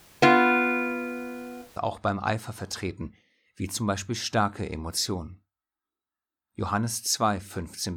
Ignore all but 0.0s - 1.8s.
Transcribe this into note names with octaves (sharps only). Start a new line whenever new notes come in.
B3 F4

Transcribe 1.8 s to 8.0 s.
auch beim Eifer vertreten, wie zum Beispiel starke Emotionen. Johannes 2, 15